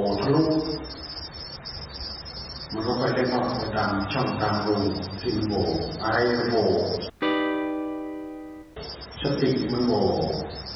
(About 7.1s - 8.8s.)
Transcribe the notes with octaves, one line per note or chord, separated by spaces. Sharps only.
D#4 G4 B4 D5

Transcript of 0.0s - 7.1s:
ทะลุมันก็ไปได้เข้าไปตามช่องตามรูที่มันโหว่อะไรมันโหว่